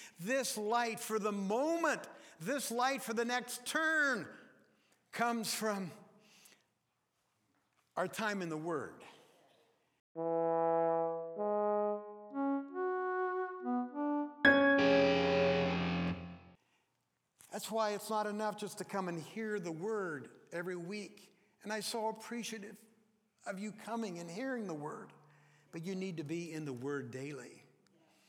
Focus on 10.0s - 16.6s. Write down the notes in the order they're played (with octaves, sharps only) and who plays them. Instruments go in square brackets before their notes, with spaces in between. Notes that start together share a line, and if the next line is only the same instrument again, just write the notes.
[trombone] E3
G#3
[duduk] C#4
F#4
B3
D4
[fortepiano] C#4 [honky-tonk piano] G#6
[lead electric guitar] F2 G4 [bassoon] C#3